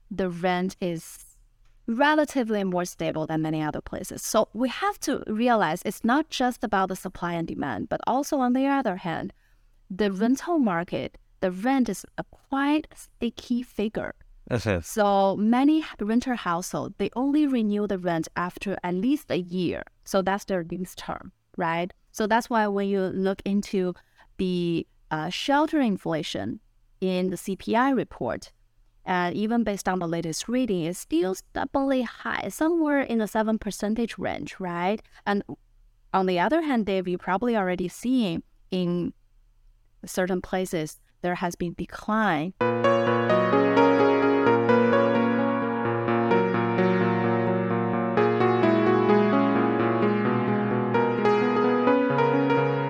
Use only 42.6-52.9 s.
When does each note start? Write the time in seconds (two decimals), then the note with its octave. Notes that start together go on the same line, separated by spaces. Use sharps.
42.61 A#2 B4
42.84 A#2 C#5
43.07 A#2 B4
43.29 F#3 D#5
43.53 C#4 G#4
43.76 C#4 A#4
43.99 C#4 G#4
44.22 C#4 G#4
44.46 A#2 A#4
44.69 A#3 B4
44.92 A#2 C#5
45.15 A#3 A#4
45.39 C#4
45.62 A#3
45.85 A#2
46.08 A#2
46.31 F#3 A#4
46.54 A#2
46.78 F#3
47.01 A#2
47.24 A#2
47.47 F#3
47.70 A#2
47.93 A#2
48.17 A#2 G#4
48.40 A#2 F#4
48.62 G#3 E4
48.86 A#2 F#4
49.09 G#3 G#4
49.33 C#4
49.55 A#2
49.79 A#2
50.02 G#3
50.25 B2
50.48 G#3
50.71 B2
50.94 B2 A#4
51.18 G#3
51.25 G#4
51.41 B3
51.56 G#4
51.64 B3
51.87 C#4 B4
52.10 C#3
52.18 A#4
52.34 C#4
52.50 A#4
52.57 C#3